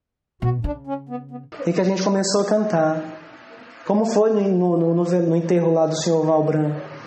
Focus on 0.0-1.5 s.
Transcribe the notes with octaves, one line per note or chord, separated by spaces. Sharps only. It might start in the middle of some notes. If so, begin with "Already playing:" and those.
B2 F#4
C#3 D4
C#4
B3
B3